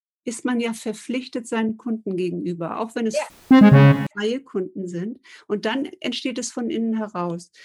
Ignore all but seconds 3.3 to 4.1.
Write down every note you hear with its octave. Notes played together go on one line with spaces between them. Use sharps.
C4
G#3
C#3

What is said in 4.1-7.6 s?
freie Kunden sind. Und dann entsteht es von innen heraus.